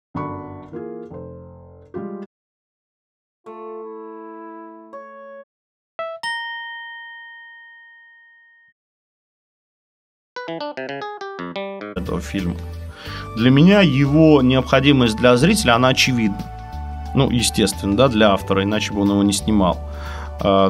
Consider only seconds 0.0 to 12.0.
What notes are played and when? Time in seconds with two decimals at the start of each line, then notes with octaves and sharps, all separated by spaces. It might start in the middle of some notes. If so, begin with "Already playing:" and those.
0.14 G1 F#2 F#3 D4 B5 C#6
0.72 E3 A#3 F4 G#4
1.10 F1 C5
1.94 G3 G#3 F4 G4
3.46 A3 F4
3.83 E4
4.93 C#5
5.99 E5
6.23 A#5 A#6 G7
10.36 B4
10.48 E3
10.61 D4
10.77 C3
10.89 C#3
11.02 G#4
11.21 G4
11.39 F2
11.56 G3
11.81 G#2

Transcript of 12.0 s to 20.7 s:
этого фильма. Для меня его необходимость для зрителя, она очевидна. Ну, естественно, да, для автора, иначе бы он его не снимал. А,